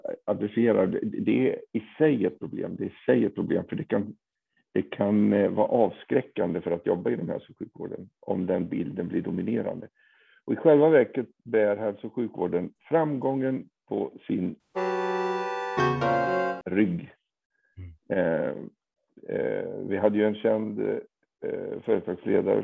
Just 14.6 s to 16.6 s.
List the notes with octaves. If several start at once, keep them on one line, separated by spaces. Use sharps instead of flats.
F#3 G4 B4 A5
E2 C#3 F#4 G6
A#2 C#4 A#4 C5 F5
F#3